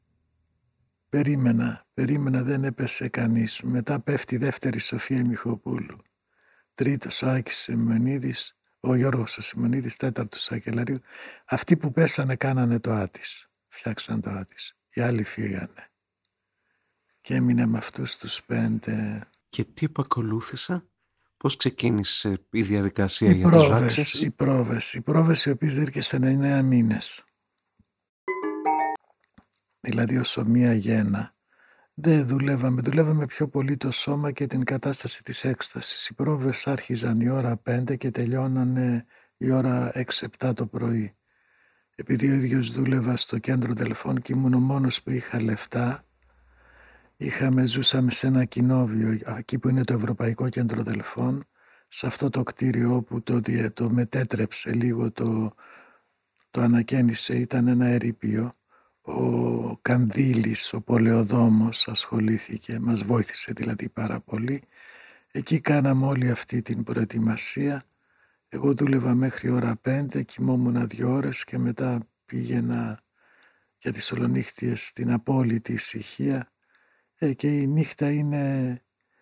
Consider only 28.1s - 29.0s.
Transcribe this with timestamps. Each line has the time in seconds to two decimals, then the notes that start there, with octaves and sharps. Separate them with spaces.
28.28 F#4
28.42 D#4 G#4
28.65 A4 F#5 G5 A#5
28.79 E5 G5